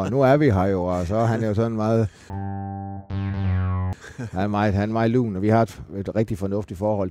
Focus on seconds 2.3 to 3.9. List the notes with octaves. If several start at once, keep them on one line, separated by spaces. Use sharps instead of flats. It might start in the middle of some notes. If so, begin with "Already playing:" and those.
Already playing: G2
G2
G2
F#2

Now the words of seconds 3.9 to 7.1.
Han er meget, han er meget lun, og vi har et, et rigtig fornuftigt forhold